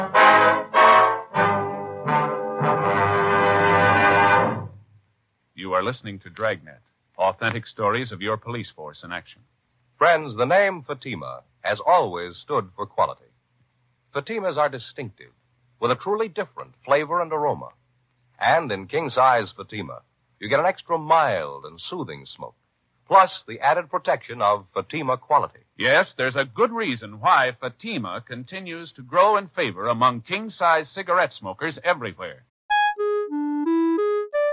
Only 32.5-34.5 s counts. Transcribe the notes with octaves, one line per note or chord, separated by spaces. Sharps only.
G#5
G#4
D4
E4
G#4
D5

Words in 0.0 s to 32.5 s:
You are listening to Dragnet, authentic stories of your police force in action. Friends, the name Fatima has always stood for quality. Fatimas are distinctive, with a truly different flavor and aroma. And in king size Fatima, you get an extra mild and soothing smoke, plus the added protection of Fatima quality. Yes, there's a good reason why Fatima continues to grow in favor among king size cigarette smokers everywhere.